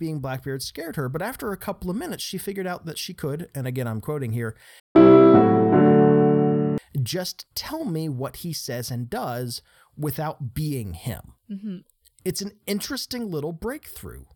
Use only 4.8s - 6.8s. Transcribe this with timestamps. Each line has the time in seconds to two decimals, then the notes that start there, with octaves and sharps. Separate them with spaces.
4.95 C3 G3 E4
5.33 A2 F#3 A3 F#4
5.72 D3 F#3 A3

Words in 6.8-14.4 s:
just tell me what he says and does without being him. It's an interesting little breakthrough